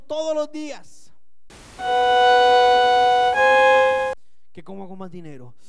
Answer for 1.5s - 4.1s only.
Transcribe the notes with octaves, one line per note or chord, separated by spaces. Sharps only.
B4 F#5
C5 G#5